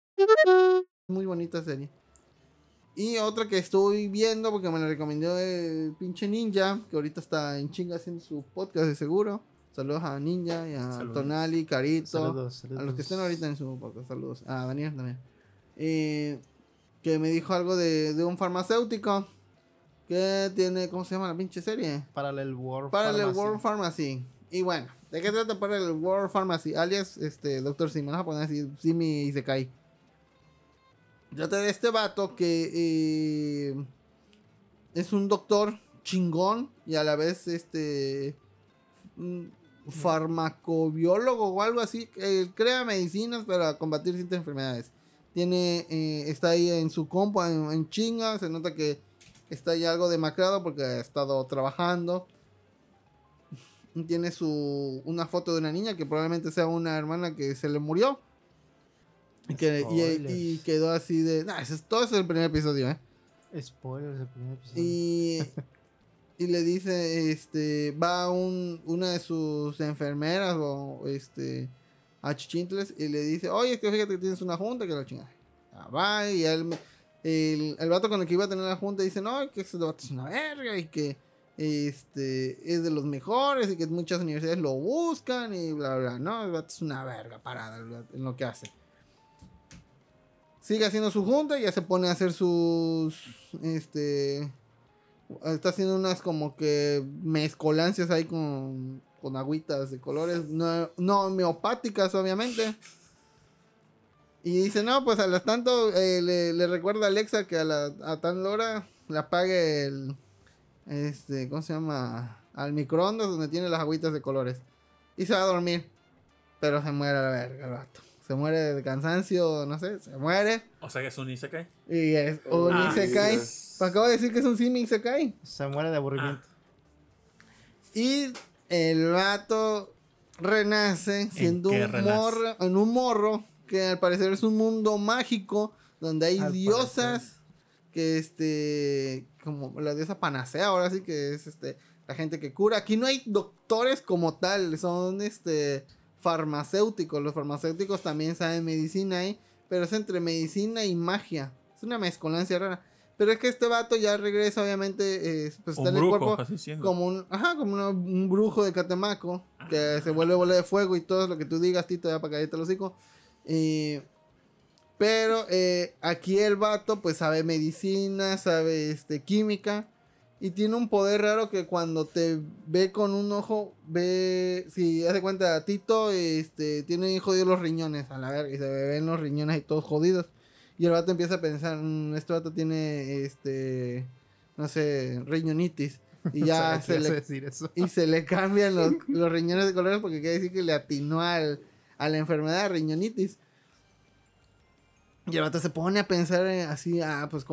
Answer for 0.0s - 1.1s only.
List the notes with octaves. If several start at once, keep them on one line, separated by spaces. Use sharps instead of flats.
G4
A4
D#5
F#4